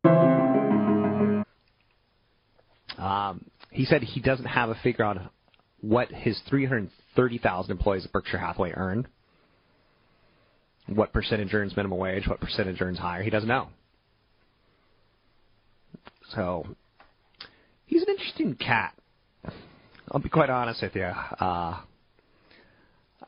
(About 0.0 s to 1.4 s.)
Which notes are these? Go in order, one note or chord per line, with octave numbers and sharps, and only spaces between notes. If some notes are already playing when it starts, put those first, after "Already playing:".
E3 C5 E5
C3
C#2
G#3
G#2
G#2
G#2
G#3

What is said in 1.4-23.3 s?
Um, he said he doesn't have a figure on what his 330,000 employees at Berkshire Hathaway earn. What percentage earns minimum wage? What percentage earns higher? He doesn't know. So he's an interesting cat. I'll be quite honest with you. Uh,